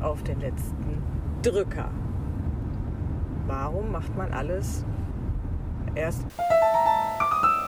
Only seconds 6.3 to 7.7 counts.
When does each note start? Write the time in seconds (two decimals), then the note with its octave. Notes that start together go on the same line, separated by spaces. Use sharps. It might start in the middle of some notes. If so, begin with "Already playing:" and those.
6.39 F5
6.50 E5
6.62 A5
6.74 A#5
6.86 A5
7.20 D6
7.31 D#6
7.43 E6